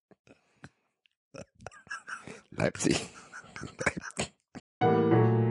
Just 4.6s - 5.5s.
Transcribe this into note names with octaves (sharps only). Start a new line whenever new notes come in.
A2 E3 G3 A#3 F#5
A#2 F#3 A3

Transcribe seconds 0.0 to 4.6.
Leipzig.